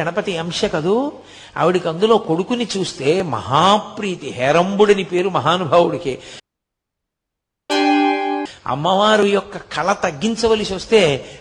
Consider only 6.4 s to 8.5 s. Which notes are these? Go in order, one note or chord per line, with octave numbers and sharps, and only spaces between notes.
D4 G4 G5 G#5 C6